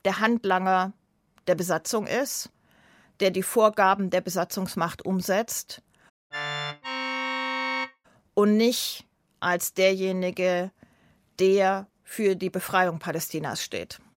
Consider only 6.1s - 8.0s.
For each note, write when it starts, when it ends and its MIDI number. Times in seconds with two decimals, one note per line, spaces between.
6.33 6.70 50
6.33 6.70 77
6.33 6.70 93
6.84 7.84 60
6.84 7.84 82
6.84 7.84 85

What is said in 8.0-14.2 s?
und nicht als derjenige, der für die Befreiung Palästinas steht.